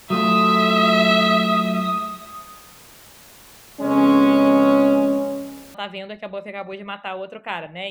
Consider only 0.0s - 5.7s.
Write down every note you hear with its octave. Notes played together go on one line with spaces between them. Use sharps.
F#3 A3 F4 E5 D#6
F2 C#3 G#3 B3 C#4